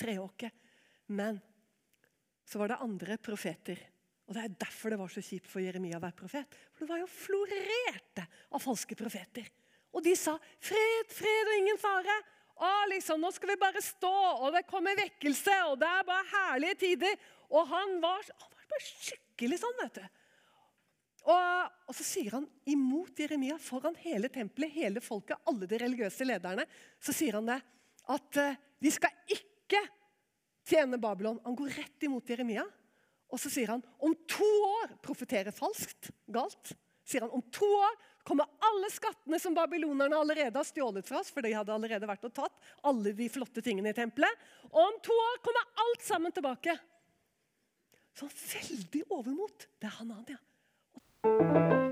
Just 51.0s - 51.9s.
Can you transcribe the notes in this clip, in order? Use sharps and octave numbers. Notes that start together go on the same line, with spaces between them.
A3 A4
E3 E4
D4
E3 E4
D5
C4 C5